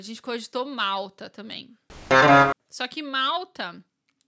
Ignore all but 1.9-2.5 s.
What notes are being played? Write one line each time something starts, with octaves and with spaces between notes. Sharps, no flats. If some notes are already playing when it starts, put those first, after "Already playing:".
C3
D3
C#3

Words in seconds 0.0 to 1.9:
A gente cogitou Malta também.